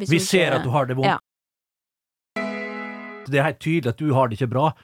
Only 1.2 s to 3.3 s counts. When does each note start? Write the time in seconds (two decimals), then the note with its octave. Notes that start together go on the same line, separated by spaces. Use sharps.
2.36 G#3 B3 E5 B6 D7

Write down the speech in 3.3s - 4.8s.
Det er helt tydelig at du har det ikke bra.